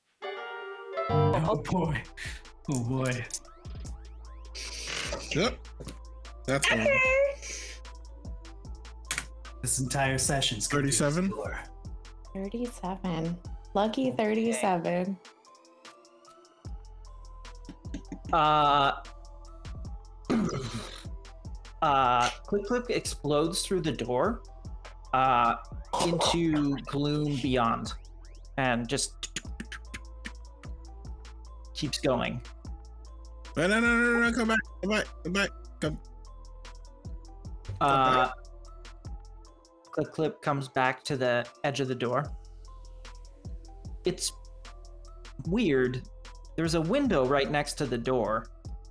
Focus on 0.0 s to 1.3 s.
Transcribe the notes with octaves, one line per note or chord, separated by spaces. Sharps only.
G4 G#4 D5 F#5
A#4
F4 C#5 E5
G2 D3 A#3 G5 B5